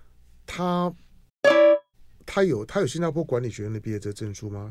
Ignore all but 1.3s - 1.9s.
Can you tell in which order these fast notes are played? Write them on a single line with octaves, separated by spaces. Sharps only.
C#5 D5 E4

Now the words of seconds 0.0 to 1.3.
他。